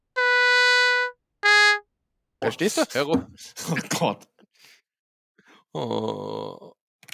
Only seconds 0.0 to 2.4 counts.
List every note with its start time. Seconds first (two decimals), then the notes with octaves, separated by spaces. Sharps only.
0.18 B4
1.44 G#4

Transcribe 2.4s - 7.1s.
Verstehst du? Heroin. Oh Gott. Oh.